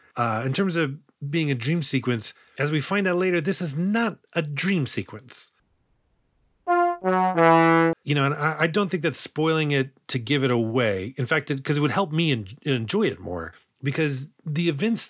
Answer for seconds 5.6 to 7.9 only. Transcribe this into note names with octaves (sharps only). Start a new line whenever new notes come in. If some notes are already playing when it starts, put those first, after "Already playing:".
F4
F#3
E3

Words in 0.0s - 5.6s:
uh, in terms of being a dream sequence, as we find out later, this is not a dream sequence.